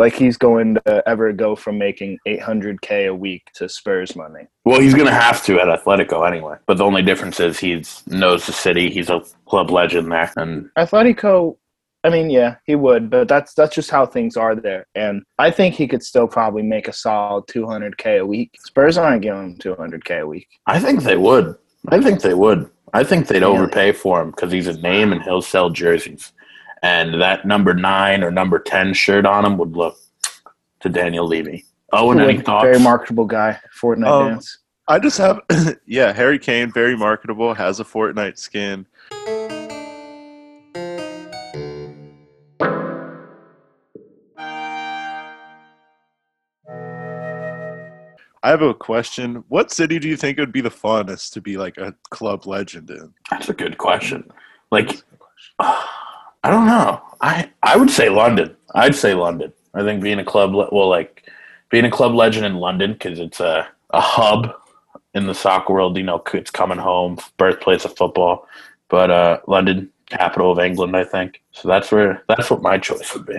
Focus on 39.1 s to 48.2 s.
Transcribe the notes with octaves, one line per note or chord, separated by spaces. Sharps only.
G#4
A3
D#4
D4
F3
D#4
F#5
D2
D3 E3 F#3 G#3 C4
D#3 A#3 D#4 F5 G5
B2 D3 E3 B3 A4 D#5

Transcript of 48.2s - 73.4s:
I have a question. What city do you think would be the funnest to be like a club legend in? That's a good question. Like, uh, I don't know. I I would say London. I'd say London. I think being a club, well, like being a club legend in London because it's a a hub in the soccer world, you know, it's coming home, birthplace of football. But uh, London, capital of England, I think. So that's where that's what my choice would be.